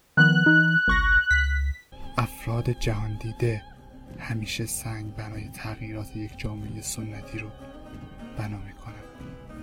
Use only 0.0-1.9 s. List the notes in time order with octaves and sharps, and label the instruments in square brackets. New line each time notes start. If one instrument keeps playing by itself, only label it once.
[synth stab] D#3 B3 [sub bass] F3 [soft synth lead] F#6
[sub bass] E3 [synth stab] D#4
[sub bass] G1 [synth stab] C2 C#6 A#6
[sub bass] C#2 [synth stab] B6